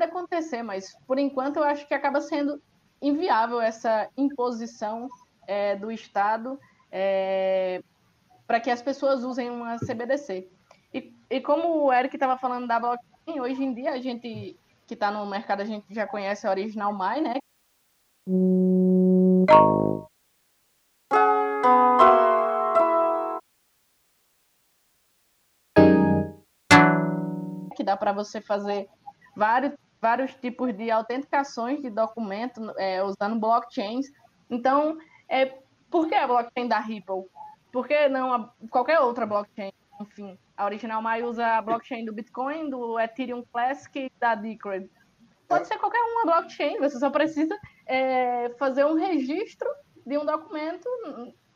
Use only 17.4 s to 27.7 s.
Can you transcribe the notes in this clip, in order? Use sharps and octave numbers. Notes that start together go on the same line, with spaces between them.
F#3
G#1 D#5 A#5 C#6
C#4 G#4 F#5
B3
A#3 F#4 E5 C6
E4 E5
F#2 D#3 G3 G#3 D#4 G#5
E3 F#3 D4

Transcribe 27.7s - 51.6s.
Que dá para você fazer vários, vários tipos de autenticações de documento é, usando blockchains. Então, é, por que a blockchain da Ripple? Por que não a, qualquer outra blockchain? Enfim, a Original Mai usa a blockchain do Bitcoin, do Ethereum Classic e da Decred. Pode ser qualquer uma blockchain, você só precisa é, fazer um registro de um documento